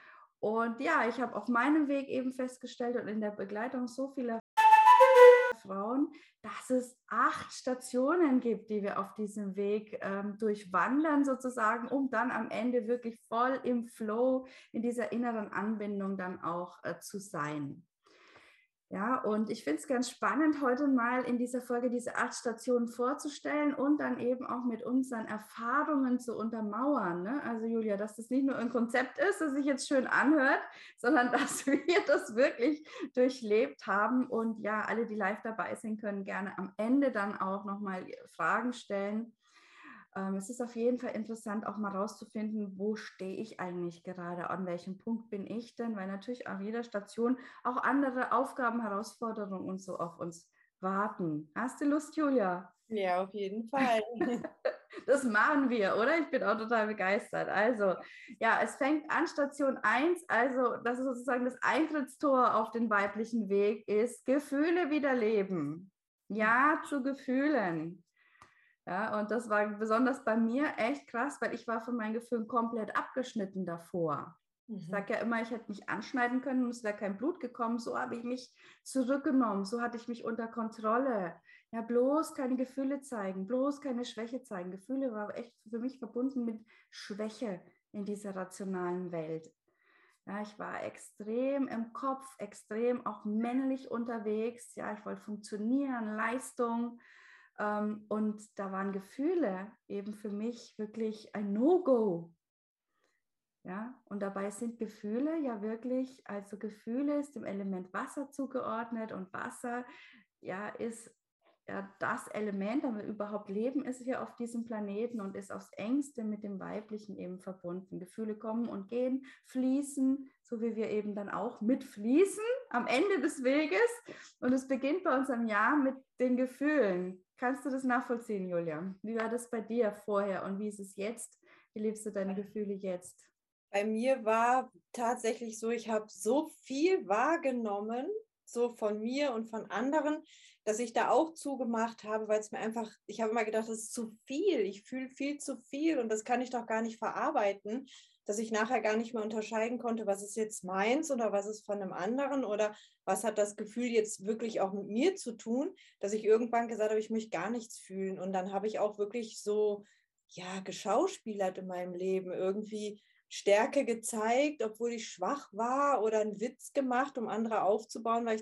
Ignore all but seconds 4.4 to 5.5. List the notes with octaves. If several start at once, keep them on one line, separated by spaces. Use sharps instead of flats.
A5
A5
B5
C5
B4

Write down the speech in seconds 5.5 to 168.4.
Frauen, dass es acht Stationen gibt, die wir auf diesem Weg ähm, durchwandern sozusagen, um dann am Ende wirklich voll im Flow, in dieser inneren Anbindung dann auch äh, zu sein. Ja, und ich finde es ganz spannend, heute mal in dieser Folge diese acht Stationen vorzustellen und dann eben auch mit unseren Erfahrungen zu untermauern. Ne? Also Julia, dass das nicht nur ein Konzept ist, das sich jetzt schön anhört, sondern dass wir das wirklich durchlebt haben. Und ja, alle, die live dabei sind, können gerne am Ende dann auch nochmal Fragen stellen ähm, es ist auf jeden Fall interessant, auch mal rauszufinden, wo stehe ich eigentlich gerade, an welchem Punkt bin ich denn, weil natürlich auf jeder Station auch andere Aufgaben, Herausforderungen und so auf uns warten. Hast du Lust, Julia? Ja, auf jeden Fall. das machen wir, oder? Ich bin auch total begeistert. Also, ja, es fängt an Station 1, also das ist sozusagen das Eintrittstor auf den weiblichen Weg, ist Gefühle wiederleben. Ja zu Gefühlen. Ja, und das war besonders bei mir echt krass, weil ich war von meinen Gefühlen komplett abgeschnitten davor. Mhm. Ich sage ja immer, ich hätte mich anschneiden können und es wäre kein Blut gekommen. So habe ich mich zurückgenommen, so hatte ich mich unter Kontrolle. Ja, bloß keine Gefühle zeigen, bloß keine Schwäche zeigen. Gefühle war echt für mich verbunden mit Schwäche in dieser rationalen Welt. Ja, ich war extrem im Kopf, extrem auch männlich unterwegs. Ja, ich wollte funktionieren, Leistung. Ähm, und da waren Gefühle eben für mich wirklich ein No-Go. Ja, und dabei sind Gefühle ja wirklich, also Gefühle ist dem Element Wasser zugeordnet und Wasser ja ist ja das Element, damit überhaupt Leben ist hier auf diesem Planeten und ist aufs engste mit dem Weiblichen eben verbunden. Gefühle kommen und gehen, fließen, so wie wir eben dann auch mitfließen am Ende des Weges. Und es beginnt bei uns am Jahr mit den Gefühlen. Kannst du das nachvollziehen, Julia? Wie war das bei dir vorher und wie ist es jetzt? Wie lebst du deine Gefühle jetzt? Bei mir war tatsächlich so, ich habe so viel wahrgenommen, so von mir und von anderen, dass ich da auch zugemacht habe, weil es mir einfach, ich habe immer gedacht, das ist zu viel, ich fühle viel zu viel und das kann ich doch gar nicht verarbeiten dass ich nachher gar nicht mehr unterscheiden konnte, was ist jetzt meins oder was ist von einem anderen oder was hat das Gefühl jetzt wirklich auch mit mir zu tun, dass ich irgendwann gesagt habe, ich möchte gar nichts fühlen. Und dann habe ich auch wirklich so, ja, geschauspielert in meinem Leben, irgendwie Stärke gezeigt, obwohl ich schwach war oder einen Witz gemacht, um andere aufzubauen, weil ich